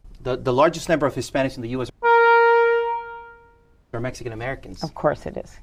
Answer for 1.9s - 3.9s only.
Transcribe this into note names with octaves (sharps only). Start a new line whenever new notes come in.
A#4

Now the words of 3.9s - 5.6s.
are Mexican Americans. Of course it is.